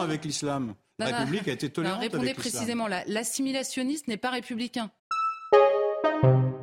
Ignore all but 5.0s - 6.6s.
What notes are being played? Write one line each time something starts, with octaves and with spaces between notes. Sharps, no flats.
E6
G#4 C#5 D#5
D#4 D#5
C3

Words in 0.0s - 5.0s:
avec l'islam. La République a été tolérante non, répondez précisément, l'assimilationniste n'est pas républicain.